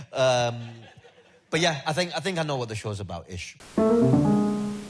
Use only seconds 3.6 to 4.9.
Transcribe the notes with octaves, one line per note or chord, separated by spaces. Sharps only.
A3
A#3
C3
D3
G#3